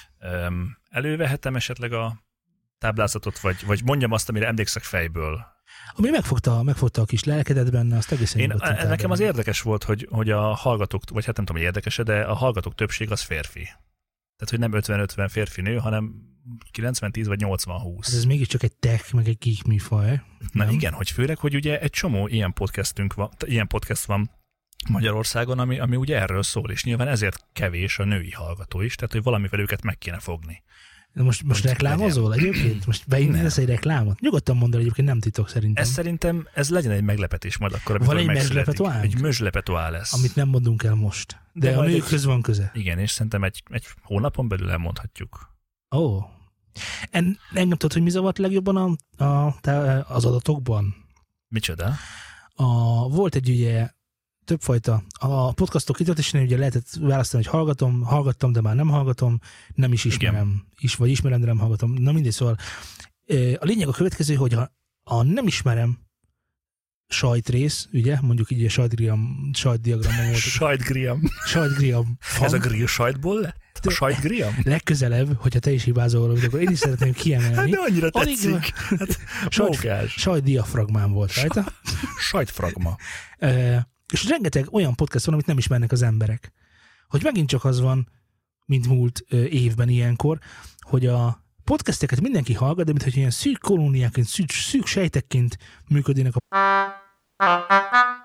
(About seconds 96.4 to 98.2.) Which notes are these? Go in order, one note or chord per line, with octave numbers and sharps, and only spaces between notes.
G3
G3
F3
G3
B3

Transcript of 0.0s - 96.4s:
Öm, elővehetem esetleg a táblázatot, vagy, vagy mondjam azt, amire emlékszek fejből. Ami megfogta, megfogta a kis lelkedet benne, azt egészen Én, nyugodtan nekem az tárgyalni. érdekes volt, hogy, hogy a hallgatók, vagy hát nem tudom, hogy érdekes de a hallgatók többség az férfi. Tehát, hogy nem 50-50 férfi-nő, hanem 90-10 vagy 80-20. Hát ez mégiscsak egy tech, meg egy geek műfaj. Na nem? igen, hogy főleg, hogy ugye egy csomó ilyen podcastünk van, ilyen podcast van Magyarországon, ami, ami ugye erről szól, és nyilván ezért kevés a női hallgató is, tehát hogy valamivel őket meg kéne fogni. De most, most reklámozol egyébként? Most beindítasz egy reklámot? Nyugodtan mondd el, egyébként nem titok szerintem. Ez szerintem, ez legyen egy meglepetés majd akkor, Van amikor egy megszületik. meglepetoánk? Egy mözslepetoá lesz. Amit nem mondunk el most. De, De a egy- nőkhöz van köze. Igen, és szerintem egy, egy hónapon belül elmondhatjuk. Ó. Oh. En, engem tudod, hogy mi zavart legjobban a, a, az adatokban? Micsoda? A, volt egy ugye többfajta, a podcastok kitöltésén ugye lehetett választani, hogy hallgatom, hallgattam, de már nem hallgatom, nem is ismerem, is, vagy ismerem, de nem hallgatom. Na mindegy, szóval a lényeg a következő, hogy ha a nem ismerem sajtrész, ugye, mondjuk így a sajtdiagram, sajtdiagramon volt, Sajtgriam. sajtdiagram, Ez a grill sajtból lett? A sajtgriam? legközelebb, hogyha te is hibázol valamit, akkor én is szeretném Hát kiemelni. de annyira Alig tetszik. Hát, Sajt, sajtdiafragmám volt rajta. Sajtfragma. És rengeteg olyan podcast van, amit nem ismernek az emberek. Hogy megint csak az van, mint múlt évben ilyenkor, hogy a podcasteket mindenki hallgat, de mintha ilyen szűk kolóniáként, szűk, szűk sejtekként működnének a